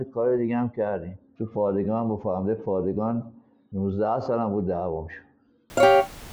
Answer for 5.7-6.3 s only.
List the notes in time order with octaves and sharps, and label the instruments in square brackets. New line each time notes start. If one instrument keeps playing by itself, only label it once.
[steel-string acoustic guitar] F5
C#5
G4